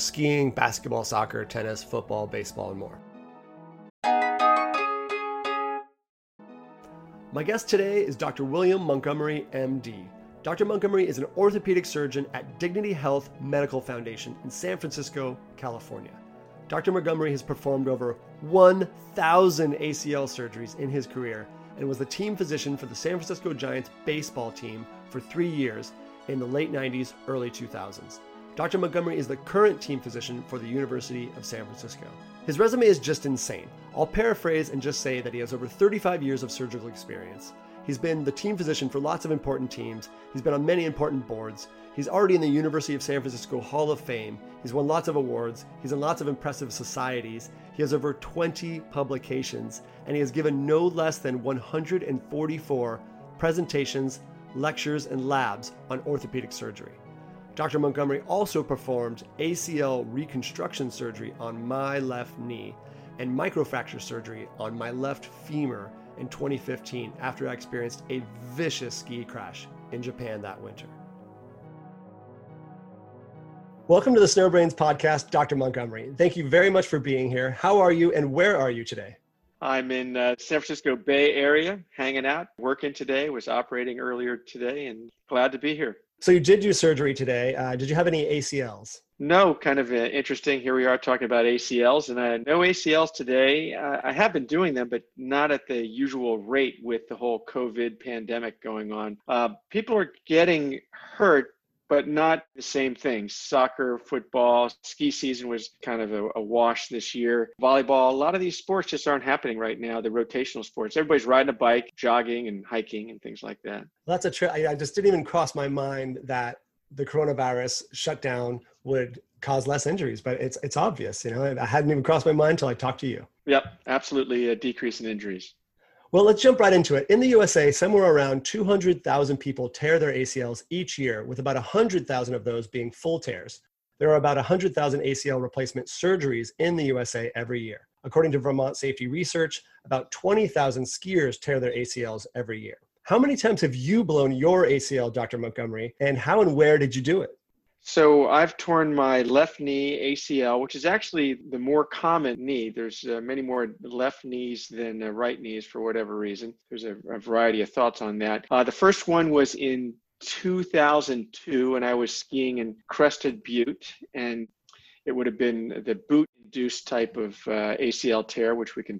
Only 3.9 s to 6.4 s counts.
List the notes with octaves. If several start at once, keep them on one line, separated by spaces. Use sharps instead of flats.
B3 D#4 G#4 G#5
B5
B3 D#4 G#4 D#6
C#6
C#4 G#4 D#6
C#4 G#4 D#6
C#4 G#4 D#6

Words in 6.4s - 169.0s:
My guest today is Dr. William Montgomery, MD. Dr. Montgomery is an orthopedic surgeon at Dignity Health Medical Foundation in San Francisco, California. Dr. Montgomery has performed over 1,000 ACL surgeries in his career and was the team physician for the San Francisco Giants baseball team for three years in the late 90s, early 2000s. Dr. Montgomery is the current team physician for the University of San Francisco. His resume is just insane. I'll paraphrase and just say that he has over 35 years of surgical experience. He's been the team physician for lots of important teams. He's been on many important boards. He's already in the University of San Francisco Hall of Fame. He's won lots of awards. He's in lots of impressive societies. He has over 20 publications, and he has given no less than 144 presentations, lectures, and labs on orthopedic surgery. Dr. Montgomery also performed ACL reconstruction surgery on my left knee and microfracture surgery on my left femur in 2015 after I experienced a vicious ski crash in Japan that winter. Welcome to the Snowbrains podcast, Dr. Montgomery. Thank you very much for being here. How are you and where are you today? I'm in uh, San Francisco Bay Area, hanging out, working today. Was operating earlier today, and glad to be here. So you did do surgery today. Uh, did you have any ACLs? No, kind of uh, interesting. Here we are talking about ACLs, and uh, no ACLs today. Uh, I have been doing them, but not at the usual rate with the whole COVID pandemic going on. Uh, people are getting hurt but not the same things. Soccer, football, ski season was kind of a, a, wash this year. Volleyball, a lot of these sports just aren't happening right now. The rotational sports, everybody's riding a bike, jogging, and hiking, and things like that. Well, that's a trip. I just didn't even cross my mind that the coronavirus shutdown would cause less injuries, but it's it's obvious. You know, I hadn't even crossed my mind until I talked to you. Yep, absolutely a decrease in injuries. Well, let's jump right into it. In the USA, somewhere around 200,000 people tear their ACLs each year, with about 100,000 of those being full tears. There are about 100,000 ACL replacement surgeries in the USA every year. According to Vermont Safety Research, about 20,000 skiers tear their ACLs every year. How many times have you blown your ACL, Dr. Montgomery, and how and where did you do it? So I've torn my left knee ACL, which is actually the more common knee. There's uh, many more left knees than uh, right knees for whatever reason. There's a, a variety of thoughts on that. Uh, the first one was in 2002, and I was skiing in Crested Butte, and it would have been the boot induced type of uh, ACL tear, which we can